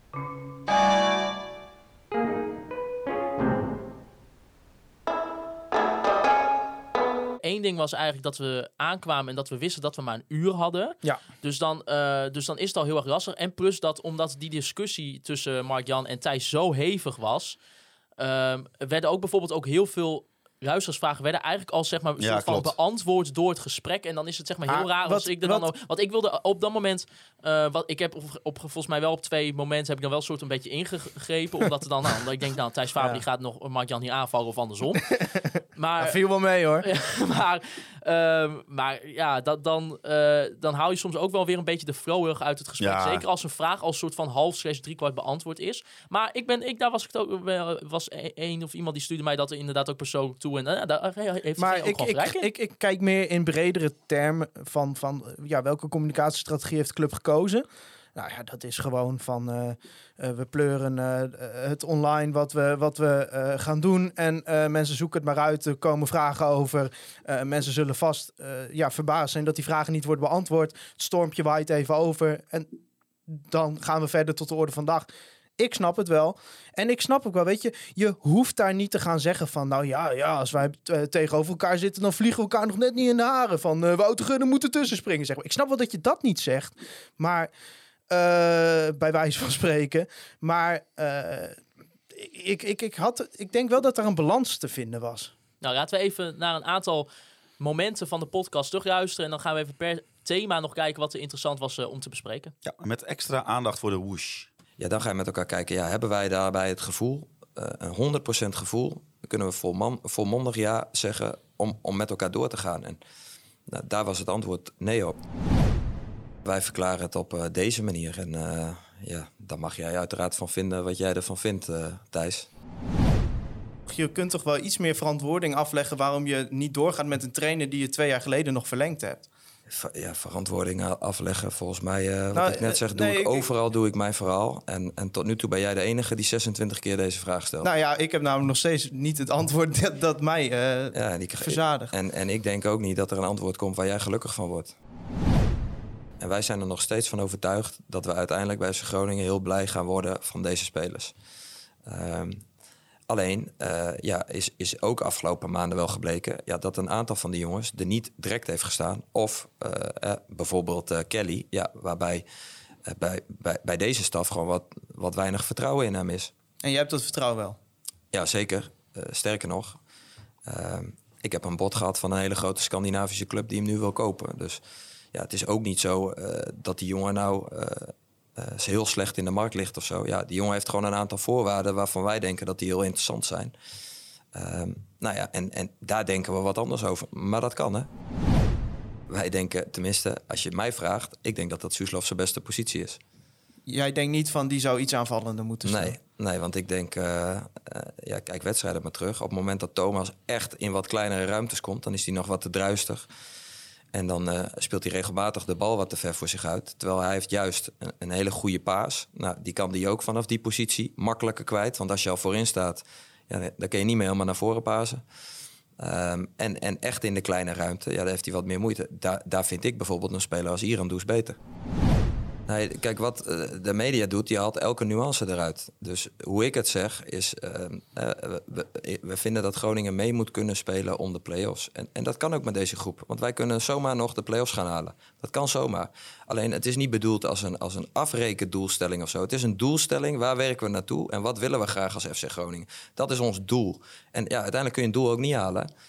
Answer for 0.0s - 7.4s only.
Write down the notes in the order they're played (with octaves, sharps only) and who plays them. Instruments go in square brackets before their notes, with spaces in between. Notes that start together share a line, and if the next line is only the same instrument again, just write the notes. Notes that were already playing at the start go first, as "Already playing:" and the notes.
[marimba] C#3 C#4
[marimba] G3 D#5 D#6 [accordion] A3 E4 F#4 [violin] D5 [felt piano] G#5
[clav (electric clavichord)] A#3 G#4
D#4
B4
C#4 F4 G#4
A1 A2 C3 G#3 C4
[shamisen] E4
F#3 A3 E4
G3 D#5
C#4
B3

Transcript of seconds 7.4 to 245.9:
Eén ding was eigenlijk dat we aankwamen en dat we wisten dat we maar een uur hadden. Ja. Dus dan, eh, dus dan is het al heel erg lastig. En plus dat omdat die discussie tussen Mark-Jan en Thijs zo hevig was, ehm, werden ook bijvoorbeeld ook heel veel luisteraarsvragen werden eigenlijk al zeg maar Ja, soort van beantwoord door het gesprek. En dan is het zeg maar heel Ah, raar als ik er dan wat- ook, want ik wilde op dat moment eh, wat ik heb op, op volgens mij wel op twee momenten heb ik dan wel een soort een beetje ingegrepen omdat er dan nou, omdat ik denk nou Thijs Faber Ja. die gaat nog Mark Jan hier aanvallen of andersom maar dat viel wel mee hoor. maar, ehm, maar ja, dat, dan, eh, dan haal je soms ook wel weer een beetje de flow uit het gesprek. Ja. Zeker als een vraag als soort van half slash driekwart beantwoord is. Maar ik ben, ik, daar was ik het ook wel, was e- één of iemand die stuurde mij dat inderdaad ook persoonlijk toe. En eh, daar heeft Maar ook ik, ik, ik, ik kijk meer in bredere termen van, van eh, ja, welke communicatiestrategie heeft de club gekozen. Nou ja, dat is gewoon van eh, eh, we pleuren eh, het online wat we, wat we gaan doen. En mensen zoeken het maar uit. Er komen vragen over. Mensen zullen vast ja, verbaasd zijn dat die vragen niet worden beantwoord. Het stormpje waait even over. En dan gaan we verder tot de orde van dag. Ik snap het wel. En ik snap ook wel, weet je, je hoeft daar niet te gaan zeggen van, nou ja, ja als wij tegenover elkaar zitten, dan vliegen we elkaar nog net niet in de haren. Van uh, Wouter Gunner moet er tussen springen. Zeg maar. Ik snap wel dat je dat niet zegt, maar bij wijze van spreken. Maar eh, ik, ik, ik, had, ik denk wel dat er een balans te vinden was. Nou, laten we even naar een aantal momenten van de podcast terugluisteren. En dan gaan we even per thema nog kijken wat er interessant was eh, om te bespreken. Ja, met extra aandacht voor de whoosh. Ja, dan ga je met elkaar kijken. Ja, hebben wij daarbij het gevoel, eh, een 100% gevoel, dan kunnen we volman, volmondig ja zeggen om, om met elkaar door te gaan. En nou, daar was het antwoord nee op. Wij verklaren het op eh, deze manier. En eh, ja, daar mag jij uiteraard van vinden wat jij ervan vindt, eh, Thijs. Je kunt toch wel iets meer verantwoording afleggen waarom je niet doorgaat met een trainer die je twee jaar geleden nog verlengd hebt. Ja, verantwoording afleggen. Volgens mij, wat Nou, ik net zeg, doe nee, ik ik- overal doe ik mijn verhaal. En, en tot nu toe ben jij de enige die 26 keer deze vraag stelt. Nou ja, ik heb namelijk nog steeds niet het antwoord dat, dat mij eh, ja, die, verzadigt. En, en ik denk ook niet dat er een antwoord komt waar jij gelukkig van wordt. En wij zijn er nog steeds van overtuigd dat we uiteindelijk bij FC Groningen heel blij gaan worden van deze spelers. Ehm, alleen eh, ja, is, is ook afgelopen maanden wel gebleken ja, dat een aantal van die jongens er niet direct heeft gestaan. Of eh, eh, bijvoorbeeld eh, Kelly, ja, waarbij bij, bij, bij deze staf gewoon wat, wat weinig vertrouwen in hem is. En jij hebt dat vertrouwen wel. Ja, zeker. Sterker nog, ehm, ik heb een bod gehad van een hele grote Scandinavische club die hem nu wil kopen. Dus ja, het is ook niet zo eh, dat die jongen nou eh, eh, heel slecht in de markt ligt of zo. Ja, die jongen heeft gewoon een aantal voorwaarden waarvan wij denken dat die heel interessant zijn. Ehm, nou ja, en, en daar denken we wat anders over. Maar dat kan, hè? Wij denken, tenminste, als je mij vraagt, ik denk dat dat Suslov zijn beste positie is. Jij denkt niet van die zou iets aanvallender moeten staan. Nee, nee, want ik denk, ja, kijk wedstrijden maar terug. Op het moment dat Thomas echt in wat kleinere ruimtes komt, dan is hij nog wat te druistig. En dan eh, speelt hij regelmatig de bal wat te ver voor zich uit. Terwijl hij heeft juist een, hele goede paas. Nou, die kan die ook vanaf die positie makkelijker kwijt. Want als je al voorin staat, ja, dan kun je niet meer helemaal naar voren pasen. Ehm, en, en echt in de kleine ruimte, ja, daar heeft hij wat meer moeite. Daar, daar vind ik bijvoorbeeld een speler als Iran Does beter. Kijk, wat eh, de media doet, die haalt elke nuance eruit. Dus hoe ik het zeg, is... eh, eh, we, we vinden dat Groningen mee moet kunnen spelen om de play-offs. En, en dat kan ook met deze groep. Want wij kunnen zomaar nog de play-offs gaan halen. Dat kan zomaar. Alleen, het is niet bedoeld als een, als een afrekendoelstelling of zo. Het is een doelstelling, waar werken we naartoe... en wat willen we graag als FC Groningen? Dat is ons doel. En ja, uiteindelijk kun je een doel ook niet halen.